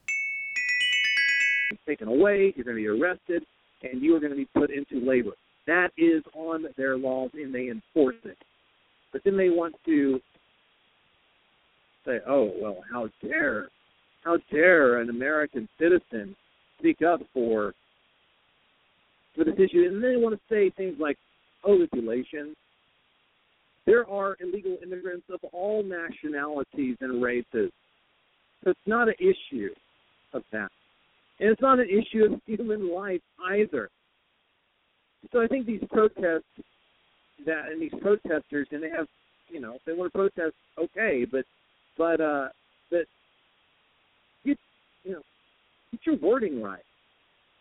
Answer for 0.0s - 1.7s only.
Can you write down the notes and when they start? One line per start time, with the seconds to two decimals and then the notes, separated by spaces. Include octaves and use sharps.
0.08 C#7 E7
0.56 B6 D#7
0.69 B6 D#7
0.80 D#7 F#7
0.92 C#7 E7
1.04 A6 C#7
1.17 G#6 B6
1.28 B6 D#7
1.40 C#7 E7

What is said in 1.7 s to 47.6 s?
to be taken away. You're going to be arrested and you are going to be put into labor. That is on their laws, and they enforce it. But then they want to say, "Oh, well, how dare, how dare an American citizen speak up for for this issue?" And then they want to say things like, "Oh, manipulation." There are illegal immigrants of all nationalities and races, so it's not an issue of that. And it's not an issue of human life either. So I think these protests that and these protesters and they have you know, if they want to protest, okay, but but uh but get you know, get your wording right.